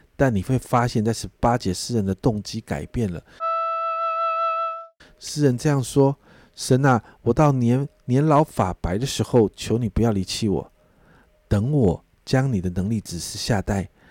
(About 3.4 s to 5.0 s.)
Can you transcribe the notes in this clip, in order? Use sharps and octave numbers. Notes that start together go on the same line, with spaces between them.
E5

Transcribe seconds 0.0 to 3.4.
但你会发现在十八节，诗人的动机改变了。